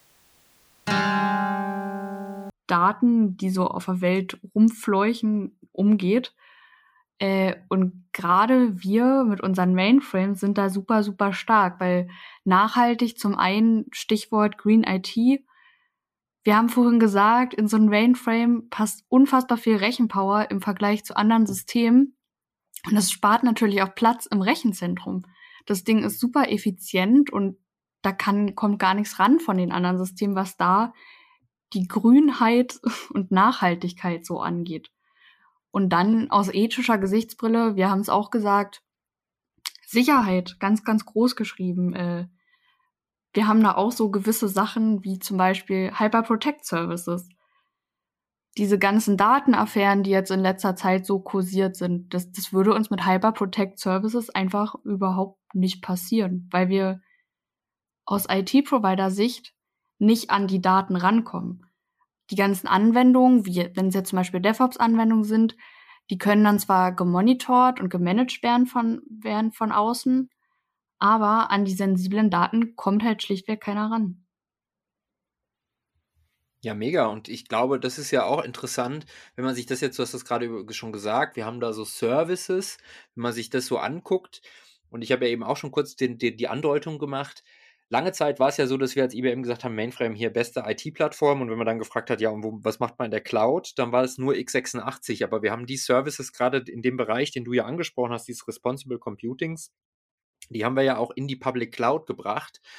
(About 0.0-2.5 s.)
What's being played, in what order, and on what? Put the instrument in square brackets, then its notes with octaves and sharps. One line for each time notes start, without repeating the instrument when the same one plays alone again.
[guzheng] G3 G#3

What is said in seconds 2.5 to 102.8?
Daten, die so auf der Welt rumfleuchen, umgeht. Äh, und gerade wir mit unseren Mainframes sind da super, super stark, weil nachhaltig zum einen Stichwort Green IT. Wir haben vorhin gesagt, in so ein Mainframe passt unfassbar viel Rechenpower im Vergleich zu anderen Systemen. Und das spart natürlich auch Platz im Rechenzentrum. Das Ding ist super effizient und da kann, kommt gar nichts ran von den anderen Systemen, was da die Grünheit und Nachhaltigkeit so angeht. Und dann aus ethischer Gesichtsbrille, wir haben es auch gesagt, Sicherheit, ganz, ganz groß geschrieben. Äh, wir haben da auch so gewisse Sachen wie zum Beispiel Hyper Protect Services. Diese ganzen Datenaffären, die jetzt in letzter Zeit so kursiert sind, das, das würde uns mit Hyper Protect Services einfach überhaupt nicht passieren, weil wir aus IT-Provider-Sicht nicht an die Daten rankommen die ganzen Anwendungen, wie wenn es jetzt zum Beispiel DevOps-Anwendungen sind, die können dann zwar gemonitort und gemanagt werden von, werden von außen, aber an die sensiblen Daten kommt halt schlichtweg keiner ran. Ja, mega. Und ich glaube, das ist ja auch interessant, wenn man sich das jetzt, du hast das gerade schon gesagt, wir haben da so Services, wenn man sich das so anguckt. Und ich habe ja eben auch schon kurz den, den, die Andeutung gemacht, lange Zeit war es ja so, dass wir als IBM gesagt haben, Mainframe hier beste IT-Plattform und wenn man dann gefragt hat, ja, und wo, was macht man in der Cloud, dann war es nur x86, aber wir haben die Services gerade in dem Bereich, den du ja angesprochen hast, dieses Responsible Computings, die haben wir ja auch in die Public Cloud gebracht